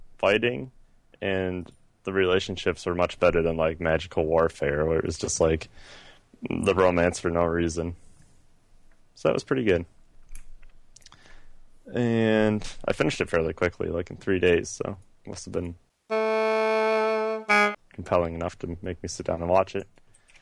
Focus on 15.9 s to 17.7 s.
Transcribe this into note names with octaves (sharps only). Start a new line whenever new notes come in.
A3
G#3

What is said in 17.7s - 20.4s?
compelling enough to make me sit down and watch it.